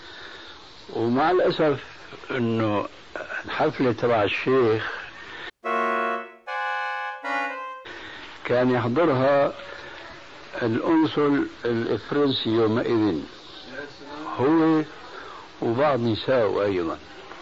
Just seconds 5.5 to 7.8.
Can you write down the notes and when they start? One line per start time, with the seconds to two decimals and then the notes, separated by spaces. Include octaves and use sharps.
5.65 A#3 F4 F#4 C#5 E5
6.47 C5 D5 F#5 G#5
7.24 C#4 D4 B4 F5 A#5 B5
7.49 C5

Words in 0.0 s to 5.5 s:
ومع الأسف أنه الحفلة تبع الشيخ